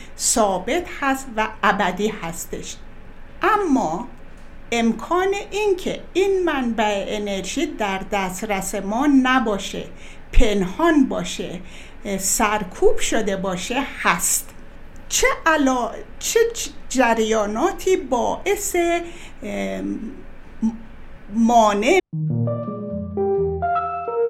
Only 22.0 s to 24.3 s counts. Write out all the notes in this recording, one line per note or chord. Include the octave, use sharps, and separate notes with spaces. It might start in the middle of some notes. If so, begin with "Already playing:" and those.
D#3
A#2
D5
G#3
F2
G4
E2
F5
E6
A#4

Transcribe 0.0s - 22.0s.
ثابت هست و ابدی هستش. اما امکان اینکه این منبع انرژی در دسترس ما نباشه پنهان باشه سرکوب شده باشه هست. چه علا... چه جریاناتی باعث مانع